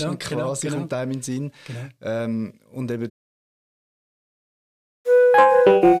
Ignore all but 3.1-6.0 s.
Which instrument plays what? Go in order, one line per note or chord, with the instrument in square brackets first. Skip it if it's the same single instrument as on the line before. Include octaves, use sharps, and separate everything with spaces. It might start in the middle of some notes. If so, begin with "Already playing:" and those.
[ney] B4
[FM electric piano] C5 G#5
[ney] B4
[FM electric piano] G3
[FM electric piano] F3 [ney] F#5